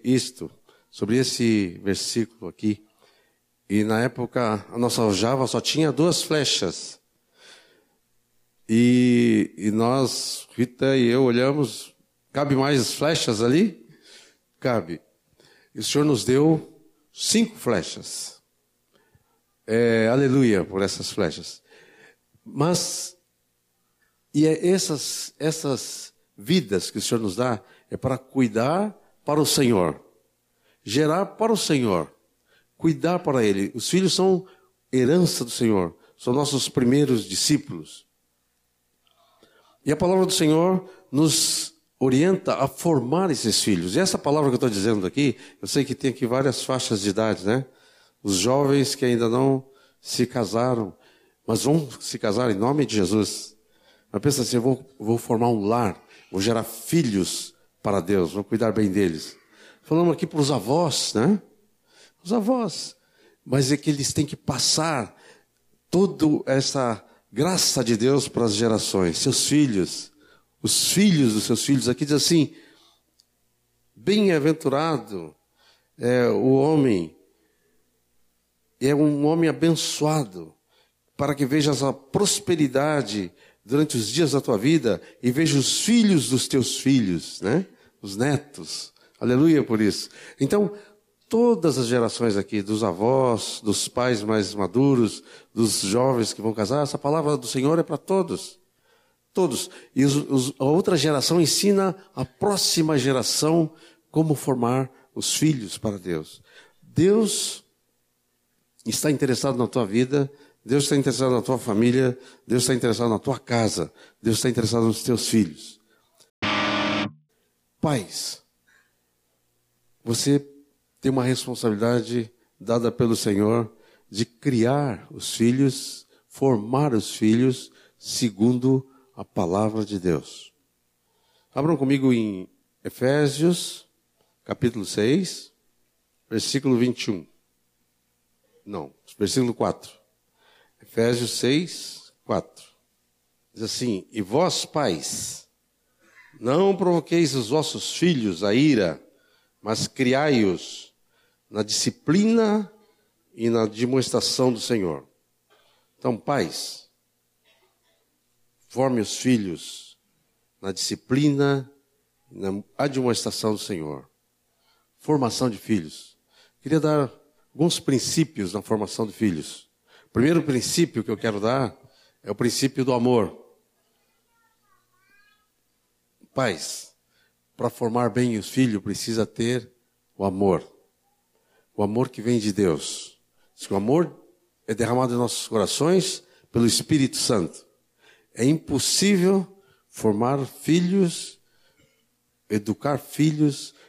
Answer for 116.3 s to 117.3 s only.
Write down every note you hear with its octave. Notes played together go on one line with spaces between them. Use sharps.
G#2 D3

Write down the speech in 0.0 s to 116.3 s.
isto, sobre esse versículo aqui. E na época a nossa aljava só tinha duas flechas. E, e nós, Rita e eu, olhamos, cabe mais flechas ali? Cabe. E o Senhor nos deu cinco flechas. É, aleluia por essas flechas. Mas, e é essas, essas vidas que o Senhor nos dá, é para cuidar para o Senhor. Gerar para o Senhor. Cuidar para Ele. Os filhos são herança do Senhor. São nossos primeiros discípulos. E a palavra do Senhor nos orienta a formar esses filhos. E essa palavra que eu estou dizendo aqui, eu sei que tem aqui várias faixas de idade, né? Os jovens que ainda não se casaram, mas vão se casar em nome de Jesus. Mas pensa assim, eu vou, vou formar um lar, vou gerar filhos para Deus, vou cuidar bem deles. Falamos aqui para os avós, né? Os avós. Mas é que eles têm que passar toda essa graça de Deus para as gerações, seus filhos, os filhos dos seus filhos. Aqui diz assim: bem-aventurado é o homem é um homem abençoado, para que vejas a prosperidade durante os dias da tua vida e veja os filhos dos teus filhos, né? Os netos. Aleluia por isso. Então, todas as gerações aqui, dos avós, dos pais mais maduros, dos jovens que vão casar, essa palavra do Senhor é para todos. Todos. E os, os, a outra geração ensina a próxima geração como formar os filhos para Deus. Deus está interessado na tua vida, Deus está interessado na tua família, Deus está interessado na tua casa, Deus está interessado nos teus filhos.